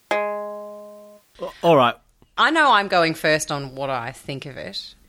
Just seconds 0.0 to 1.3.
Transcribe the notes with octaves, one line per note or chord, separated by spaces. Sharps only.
G#3